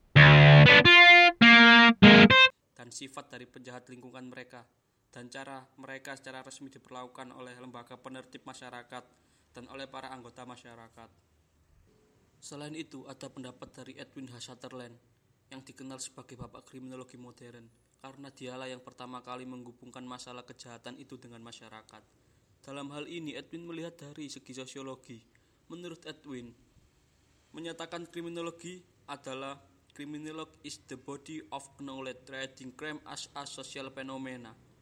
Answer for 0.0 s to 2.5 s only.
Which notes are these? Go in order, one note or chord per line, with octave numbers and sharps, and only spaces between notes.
D2
B3 D4
F4
A#3
G#3 A#3
C5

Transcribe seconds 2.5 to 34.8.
dan sifat dari penjahat lingkungan mereka dan cara mereka secara resmi diperlakukan oleh lembaga penertib masyarakat dan oleh para anggota masyarakat. Selain itu, ada pendapat dari Edwin H. Sutherland yang dikenal sebagai bapak kriminologi modern karena dialah yang pertama kali menghubungkan masalah kejahatan itu dengan masyarakat. Dalam hal ini Edwin melihat dari segi sosiologi. Menurut Edwin, menyatakan kriminologi adalah criminolog is the body of knowledge treating crime as a social phenomena.